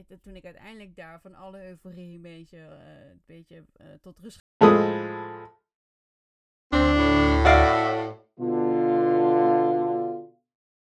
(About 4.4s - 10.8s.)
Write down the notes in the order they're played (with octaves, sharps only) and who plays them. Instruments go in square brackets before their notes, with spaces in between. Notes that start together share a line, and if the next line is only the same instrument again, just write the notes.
[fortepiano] A2 F3 G#3 A4 B5 D#6
[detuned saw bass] D2 [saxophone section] C4 [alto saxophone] D4
[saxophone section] A2
[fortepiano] F#4 D5 F5 [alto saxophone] E5
[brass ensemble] B2 D3 F4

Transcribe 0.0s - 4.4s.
toen ik uiteindelijk daar van alle euforie een beetje, uh, een beetje uh, tot rust